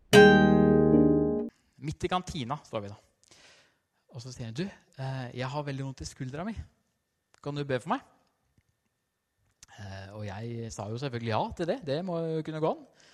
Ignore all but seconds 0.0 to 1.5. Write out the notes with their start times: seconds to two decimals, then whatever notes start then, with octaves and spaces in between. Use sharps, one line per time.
0.13 D#2 G3 G#3 G5
0.93 A#3 D4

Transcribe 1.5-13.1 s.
Midt i kantina står vi da. Og så sier hun du, eh, jeg har veldig vondt i skuldra mi. Kan du be for meg? Eh, og jeg sa jo selvfølgelig ja til det. Det må jo kunne gå an.